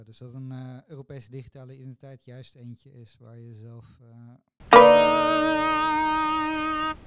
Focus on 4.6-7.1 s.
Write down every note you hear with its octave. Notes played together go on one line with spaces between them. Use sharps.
D3 A#3 D#4 B4 D5